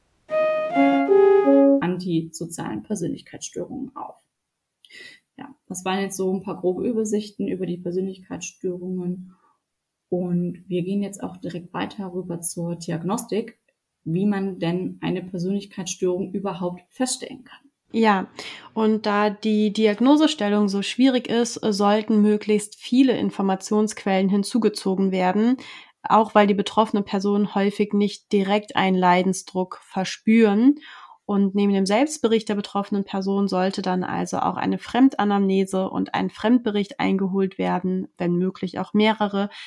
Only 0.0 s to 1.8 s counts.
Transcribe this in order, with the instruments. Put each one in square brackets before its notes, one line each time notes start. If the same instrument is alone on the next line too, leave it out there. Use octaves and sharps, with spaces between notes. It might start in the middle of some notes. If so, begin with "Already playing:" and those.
[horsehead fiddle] D#5
C#4 F5
[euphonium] G4 [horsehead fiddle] G#4
[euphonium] C#4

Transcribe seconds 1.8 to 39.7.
antisozialen Persönlichkeitsstörung auf ja, das waren jetzt so ein paar grobe Übersichten über die Persönlichkeitsstörungen. Und wir gehen jetzt auch direkt weiter rüber zur Diagnostik, wie man denn eine Persönlichkeitsstörung überhaupt feststellen kann. Ja, und da die Diagnosestellung so schwierig ist, sollten möglichst viele Informationsquellen hinzugezogen werden, auch weil die betroffene Person häufig nicht direkt einen Leidensdruck verspüren und neben dem Selbstbericht der betroffenen Person sollte dann also auch eine Fremdanamnese und ein Fremdbericht eingeholt werden, wenn möglich auch mehrere.